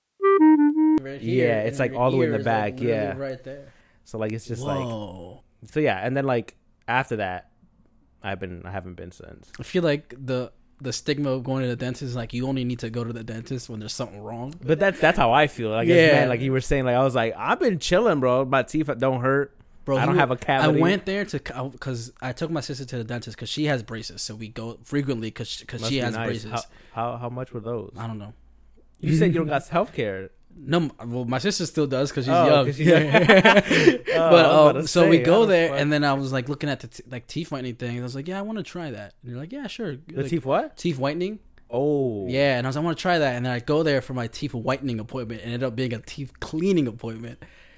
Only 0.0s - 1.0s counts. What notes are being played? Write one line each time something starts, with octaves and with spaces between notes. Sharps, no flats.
G4
D#4
D4
D#4